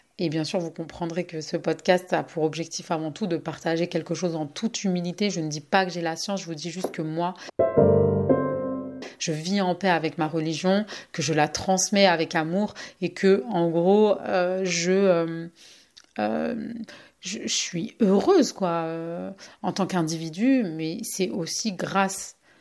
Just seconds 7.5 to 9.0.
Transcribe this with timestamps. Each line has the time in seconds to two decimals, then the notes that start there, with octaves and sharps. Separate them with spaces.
7.59 C5 E5
7.76 G2 D3 A3 A#4 D5
8.29 C4 C5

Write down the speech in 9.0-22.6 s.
je vis en paix avec ma religion, que je la transmets avec amour et que, en gros, euh, je, euh, euh, je, suis heureuse, quoi, en tant qu'individu, mais c'est aussi grâce